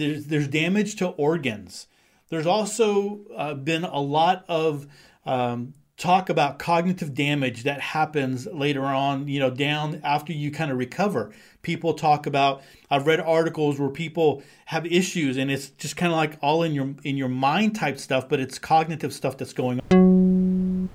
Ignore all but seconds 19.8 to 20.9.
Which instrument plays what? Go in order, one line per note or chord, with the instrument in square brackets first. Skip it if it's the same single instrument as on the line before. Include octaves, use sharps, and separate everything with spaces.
[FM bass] F#3